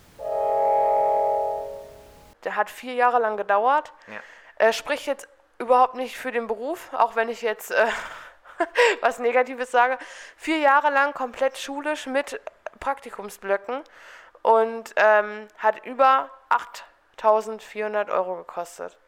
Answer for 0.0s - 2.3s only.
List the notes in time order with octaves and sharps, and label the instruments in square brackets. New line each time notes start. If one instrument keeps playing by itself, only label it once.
[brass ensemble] G#4 A#4 C#5 D#5 E5 G#5